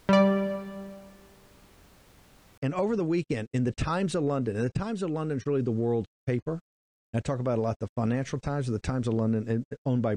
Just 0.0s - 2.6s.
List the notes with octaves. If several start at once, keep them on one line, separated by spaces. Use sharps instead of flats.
G3 D5